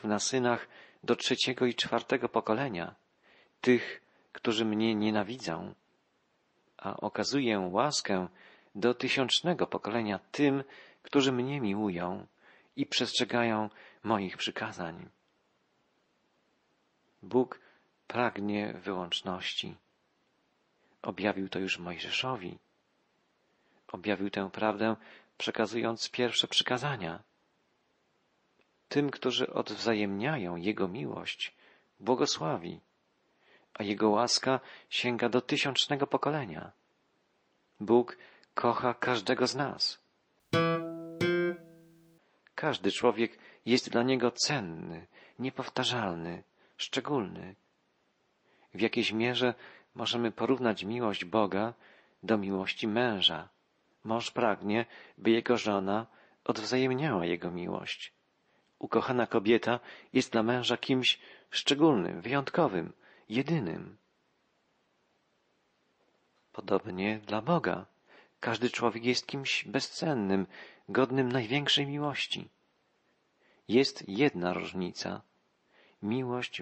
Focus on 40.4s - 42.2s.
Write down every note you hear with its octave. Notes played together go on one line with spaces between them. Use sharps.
E3
F3